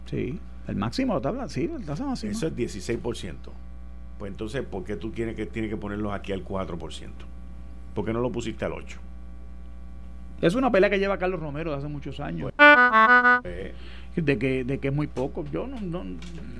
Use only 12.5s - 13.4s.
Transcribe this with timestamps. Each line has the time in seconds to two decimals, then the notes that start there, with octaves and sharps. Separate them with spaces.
12.60 D4
12.75 B3
12.92 A3
13.07 B3
13.23 B3